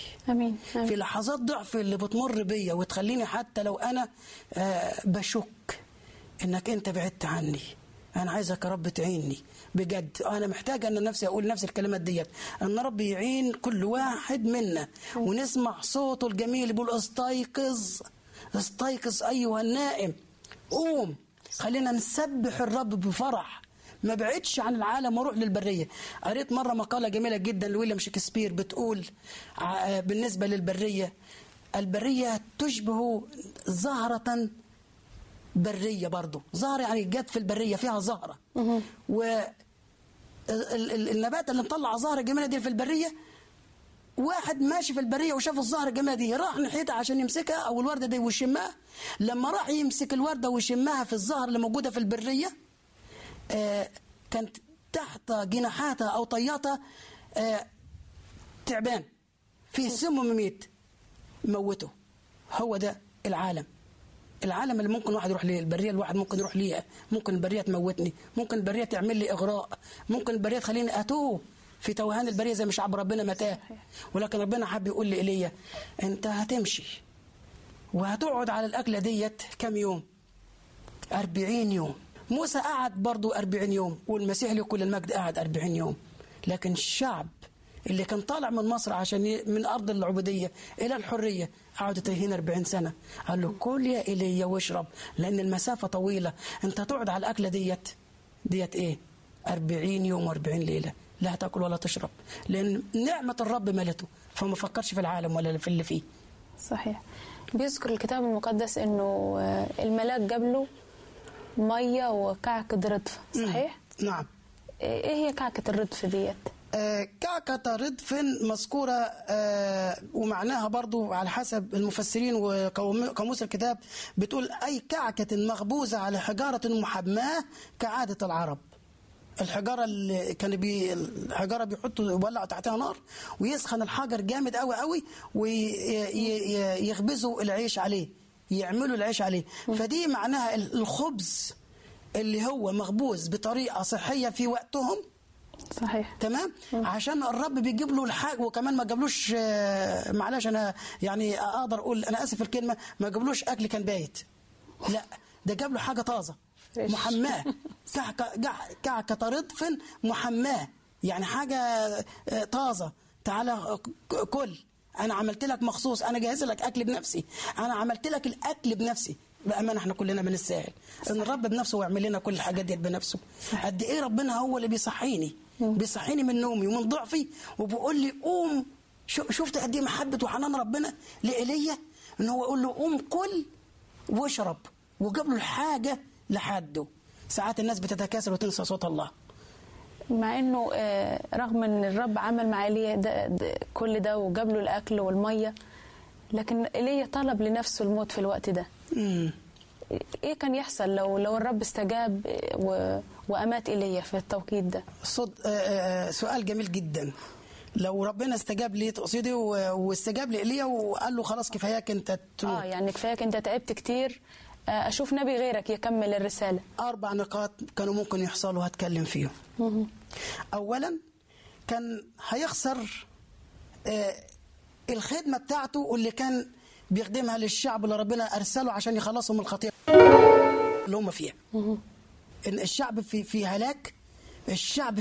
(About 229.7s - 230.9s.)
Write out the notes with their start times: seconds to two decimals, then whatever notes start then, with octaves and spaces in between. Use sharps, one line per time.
229.88 D#4
229.94 F#4
230.00 A#4
230.06 C#4
230.12 A4